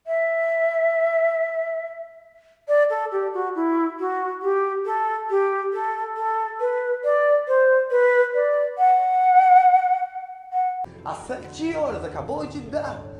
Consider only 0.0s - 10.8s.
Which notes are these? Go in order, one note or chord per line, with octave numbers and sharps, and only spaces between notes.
E5
D5
A4
G4
F#4
E4
F#4
G4
A4
G4
A4
A4
B4
D5
C5
B4
D5
F#5
F#5